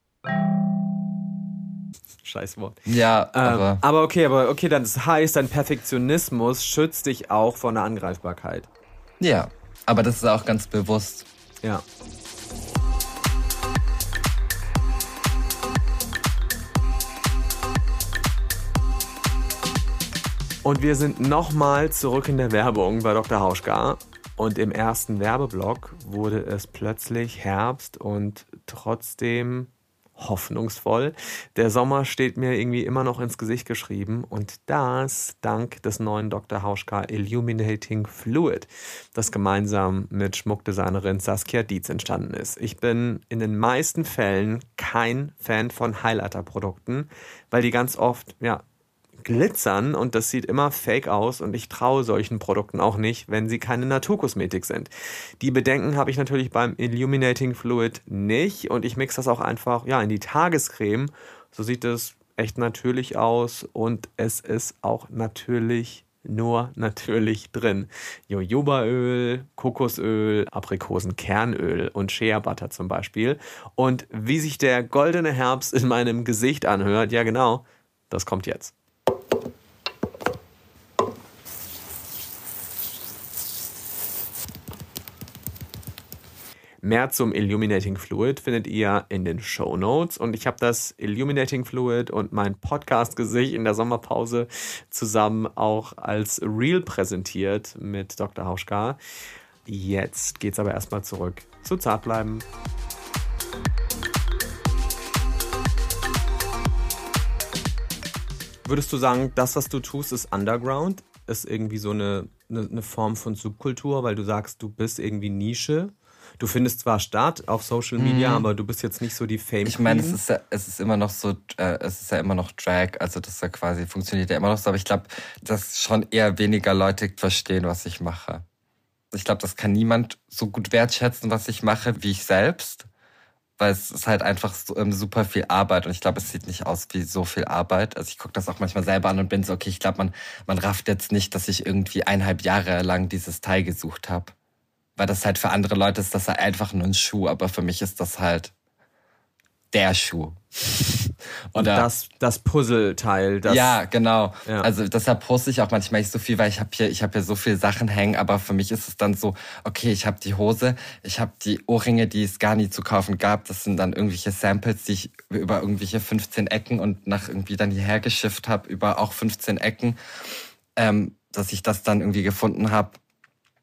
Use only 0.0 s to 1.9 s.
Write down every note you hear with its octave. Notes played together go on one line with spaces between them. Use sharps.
C3 E3 G3